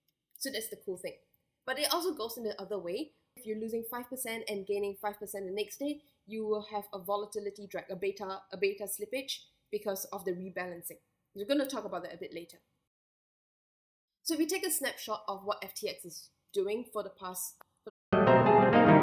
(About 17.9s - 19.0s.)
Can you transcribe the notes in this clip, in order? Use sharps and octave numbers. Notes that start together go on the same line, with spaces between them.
F#3 G3 A3 D#5
B2 C4 C5 E5 A#5
G#4 A5
G3 C4
A#3 D#4 D#5 F5
D#3 G3 D#4 E4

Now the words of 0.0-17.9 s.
So that's the cool thing. But it also goes in the other way. If you're losing 5% and gaining 5% the next day, you will have a volatility drag, a beta, a beta slippage because of the rebalancing. We're going to talk about that a bit later. So if we take a snapshot of what FTX is doing for the past for